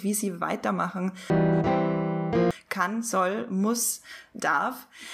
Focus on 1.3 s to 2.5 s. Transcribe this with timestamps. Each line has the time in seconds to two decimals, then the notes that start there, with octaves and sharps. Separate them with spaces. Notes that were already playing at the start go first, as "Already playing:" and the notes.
Already playing: E3 G3 B3 D#4 F#4
1.64 E3 G3 C4
2.33 F3 A#3